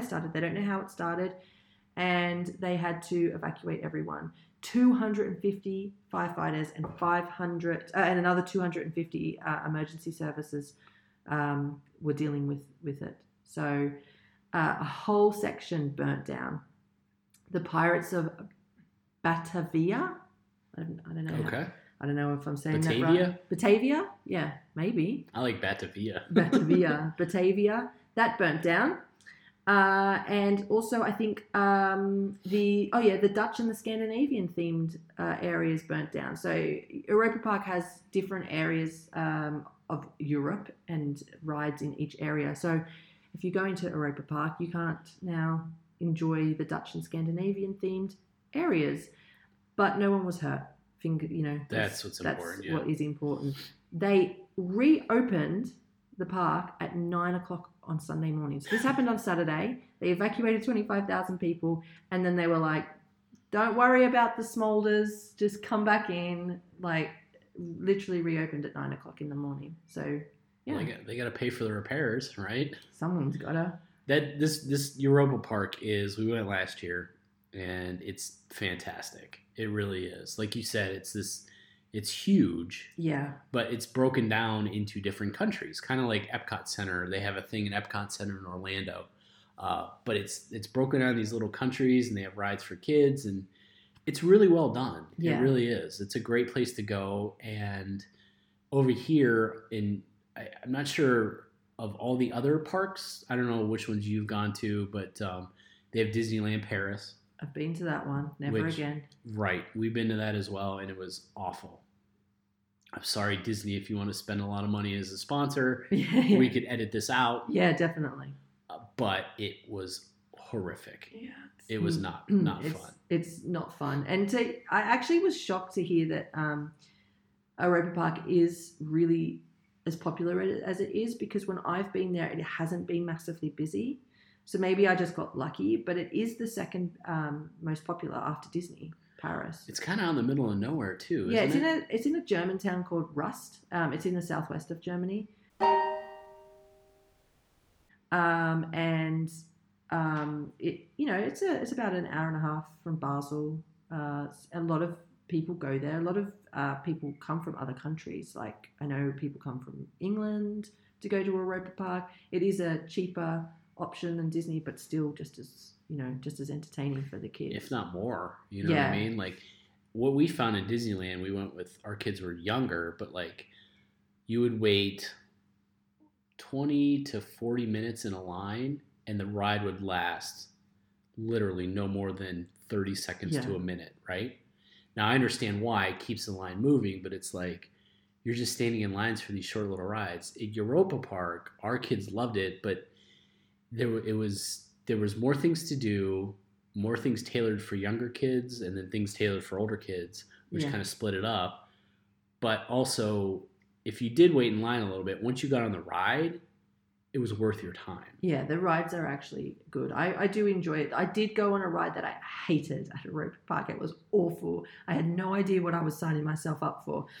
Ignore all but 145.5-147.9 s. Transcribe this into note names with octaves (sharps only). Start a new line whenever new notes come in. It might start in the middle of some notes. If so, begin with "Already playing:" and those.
G4 D#5 A#5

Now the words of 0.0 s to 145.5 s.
started. They don't know how it started, and they had to evacuate everyone. 250 firefighters and 500 uh, and another 250 uh, emergency services um, were dealing with with it. So uh, a whole section burnt down. The pirates of Batavia. I don't, I don't know. how- Okay. I don't know if I'm saying that Batavia? right. Batavia. Yeah, maybe. I like Batavia. Batavia, Batavia, that burnt down. Uh, and also, I think um, the oh yeah, the Dutch and the Scandinavian themed uh, areas burnt down. So Europa Park has different areas um, of Europe and rides in each area. So if you go into Europa Park, you can't now enjoy the Dutch and Scandinavian themed areas. But no one was hurt. Finger, you know, That's what's important, yeah. what is important. They reopened the park at nine o'clock on Sunday morning. So this happened on Saturday. They evacuated 25,000 people, and then they were like, don't worry about the smolders, just come back in. Like, literally reopened at nine o'clock in the morning. So, yeah, They got, they got to pay for the repairs, right? someone's got to. that this this Europa Park is. We went last year, and it's fantastic. It really is. Like you said, it's this. It's huge, Yeah. but it's broken down into different countries, kind of like Epcot Center. They have a thing in Epcot Center in Orlando, uh, but it's it's broken down these little countries, and they have rides for kids, and it's really well done. Yeah. It really is. It's a great place to go, and over here in I, I'm not sure of all the other parks. I don't know which ones you've gone to, but um, they have Disneyland Paris. I've been to that one. Never Which- again. Right. We've been to that as well, and it was awful. I'm sorry, Disney, if you want to spend a lot of money as a sponsor, yeah. we could edit this out, yeah, definitely. uh, but it was horrific. Yeah. It was not not it's, fun. It's not fun. And to, I actually was shocked to hear that um, Europa Park is really as popular as it is because when I've been there, it hasn't been massively busy. So maybe I just got lucky, but it is the second um, most popular after Disney, Paris. It's kind of out in the middle of nowhere too. yeah, it's isn't in a it's in a German town called Rust. Um, it's in the southwest of Germany,